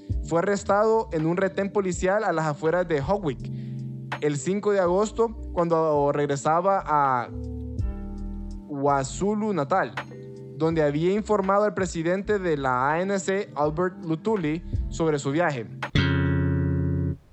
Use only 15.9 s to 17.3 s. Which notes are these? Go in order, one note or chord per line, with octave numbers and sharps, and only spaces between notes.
F2 C#3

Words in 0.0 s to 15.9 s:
Fue arrestado en un retén policial a las afueras de Howick el 5 de agosto cuando regresaba a Wasulu Natal, donde había informado al presidente de la ANC, Albert Lutuli, sobre su viaje.